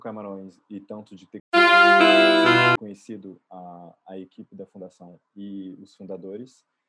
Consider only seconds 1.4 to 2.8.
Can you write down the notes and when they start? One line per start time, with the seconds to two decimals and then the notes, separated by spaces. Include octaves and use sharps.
1.53 G3 F4
1.97 B3 E4
2.42 B2 F4